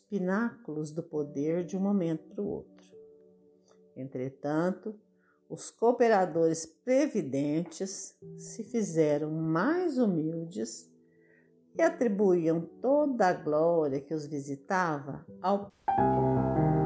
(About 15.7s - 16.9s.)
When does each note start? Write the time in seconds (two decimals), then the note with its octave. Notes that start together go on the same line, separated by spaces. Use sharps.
15.88 G5
15.98 C2 G#5
16.17 C3
16.36 C2
16.56 D#3